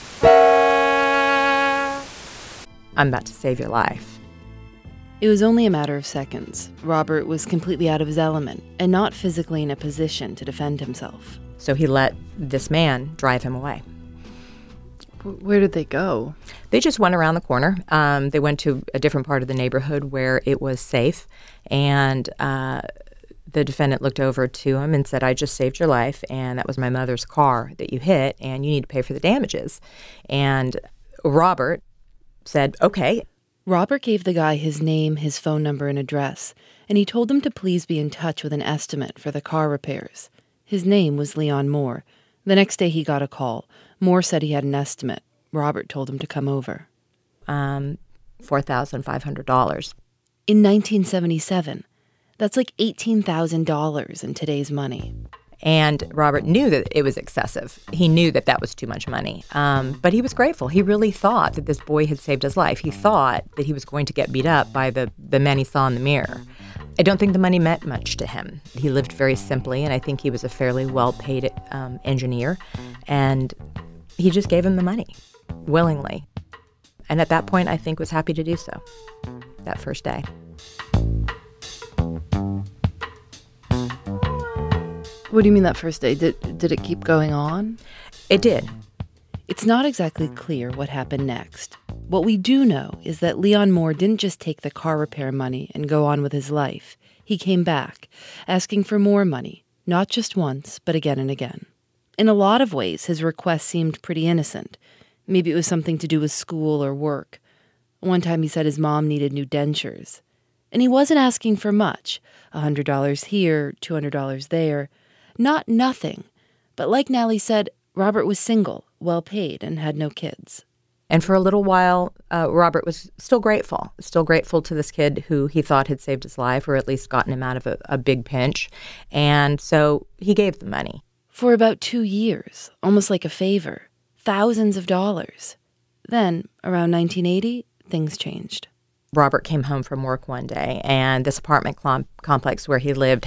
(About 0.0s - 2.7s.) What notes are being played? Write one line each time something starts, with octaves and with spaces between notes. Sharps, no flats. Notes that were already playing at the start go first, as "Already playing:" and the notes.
C#4 A#4 E5 F#5